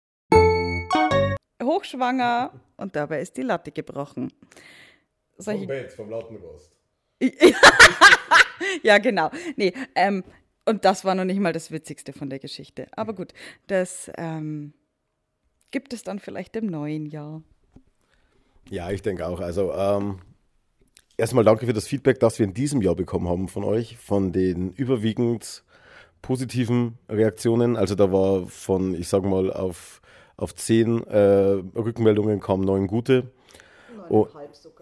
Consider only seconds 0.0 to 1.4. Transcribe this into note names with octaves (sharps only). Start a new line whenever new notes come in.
F2 A4 C#7
D#4 F#5 C#6
G1 C#5 A#6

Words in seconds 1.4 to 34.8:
hochschwanger und dabei ist die Latte gebrochen. Solche, vom Bett, vom Lattenrost. ja, genau. Nee, ähm, und das war noch nicht mal das Witzigste von der Geschichte. Aber gut, das ähm, gibt es dann vielleicht im neuen Jahr. Ja, ich denke auch. Also ähm, erstmal danke für das Feedback, das wir in diesem Jahr bekommen haben von euch, von den überwiegend positiven Reaktionen. Also da war von, ich sag mal, auf, auf zehn äh, Rückmeldungen kamen neun gute. Neuneinhalb sogar.